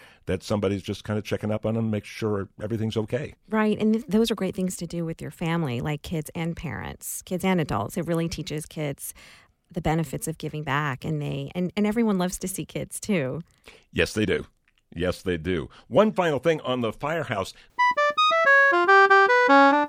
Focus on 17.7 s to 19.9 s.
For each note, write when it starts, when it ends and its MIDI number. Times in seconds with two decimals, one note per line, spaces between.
17.79 17.90 83
17.97 18.10 74
18.18 18.30 87
18.31 18.44 76
18.46 18.71 73
18.72 18.84 65
18.88 19.05 67
19.10 19.26 67
19.28 19.47 71
19.49 19.71 61
19.72 19.83 62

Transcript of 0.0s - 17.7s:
that somebody's just kind of checking up on them, make sure everything's okay. Right. And th- those are great things to do with your family, like kids and parents, kids and adults. It really teaches kids the benefits of giving back and they and, and everyone loves to see kids too. Yes, they do. Yes, they do. One final thing on the firehouse.